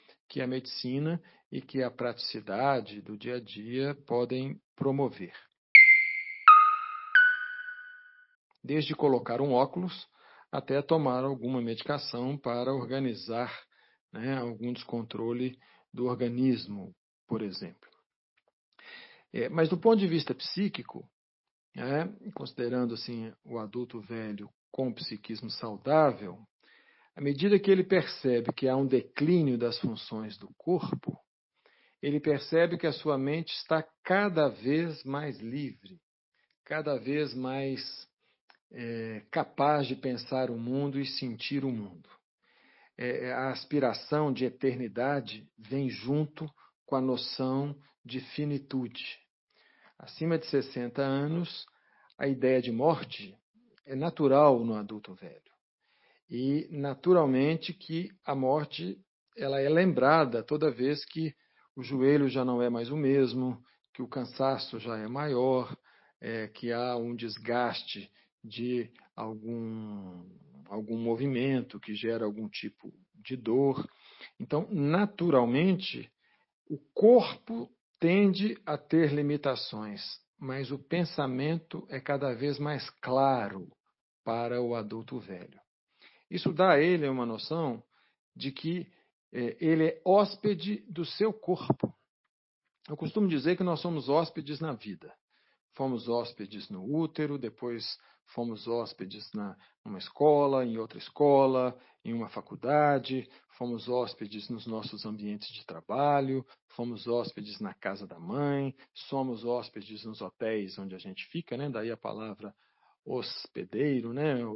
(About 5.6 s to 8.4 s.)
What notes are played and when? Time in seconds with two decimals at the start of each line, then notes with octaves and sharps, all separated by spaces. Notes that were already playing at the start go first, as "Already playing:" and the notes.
5.75 C7
6.48 D#6
7.15 F#6